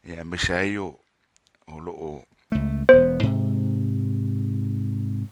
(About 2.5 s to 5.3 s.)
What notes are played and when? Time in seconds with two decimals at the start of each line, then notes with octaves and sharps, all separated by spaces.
2.52 C#2 A3
2.89 E1 B3 C5
3.23 G#2 C3